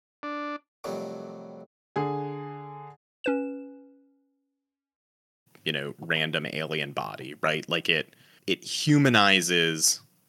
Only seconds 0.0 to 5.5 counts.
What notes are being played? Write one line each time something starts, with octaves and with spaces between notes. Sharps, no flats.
D4
F2 C3 D#3 F#3 G3 A3
D3 G#4 G#5
C#4 B4 E7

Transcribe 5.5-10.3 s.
you know random alien body, right? Like it it humanizes